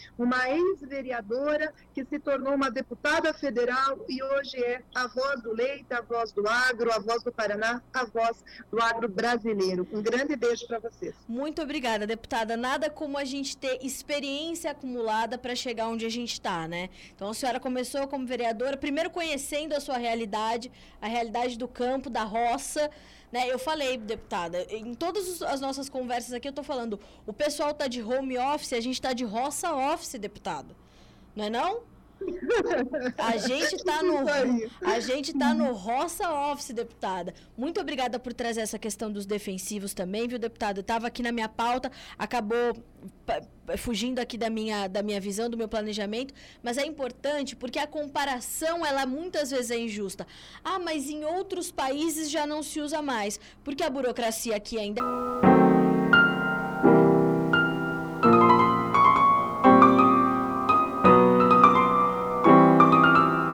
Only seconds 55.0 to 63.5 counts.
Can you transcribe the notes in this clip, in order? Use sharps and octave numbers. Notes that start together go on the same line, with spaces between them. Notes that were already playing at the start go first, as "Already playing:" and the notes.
Already playing: B3 D#6 E6
D#3 F#3 A3 C4
F6
C3 E3 G3 A#3
F6
A#2 F3 A#3 E6
D#6
C6
B5
C6
C#6
C6
C#6
A#2 G3 C4 C#6
D6
D#6
D#6
B2 F#3 B3 D#6
E6
D#6
D6
C6
E3 G3 C4 C#6
D6
D#6
F6
E6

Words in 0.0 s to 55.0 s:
uma ex-vereadora que se tornou uma deputada federal e hoje é a voz do leite, a voz do agro, a voz do Paraná, a voz do agro brasileiro. Um grande beijo para vocês. Muito obrigada, deputada. Nada como a gente ter experiência acumulada para chegar onde a gente está, né? Então a senhora começou como vereadora, primeiro conhecendo a sua realidade, a realidade do campo, da roça, né? Eu falei, deputada, em todas as nossas conversas aqui eu estou falando, o pessoal tá de home office, a gente está de roça office, deputado. Não é não? A gente tá no a gente tá no roça office, deputada. Muito obrigada por trazer essa questão dos defensivos também, viu, deputada? Estava aqui na minha pauta, acabou fugindo aqui da minha, da minha visão, do meu planejamento, mas é importante porque a comparação, ela muitas vezes é injusta. Ah, mas em outros países já não se usa mais, porque a burocracia aqui ainda